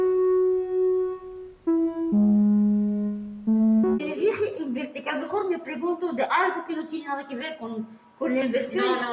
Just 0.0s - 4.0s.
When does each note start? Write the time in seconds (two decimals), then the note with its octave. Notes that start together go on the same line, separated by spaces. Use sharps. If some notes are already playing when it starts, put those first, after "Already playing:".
Already playing: F#4
1.67 E4
2.12 G#3
3.47 A3
3.84 F#4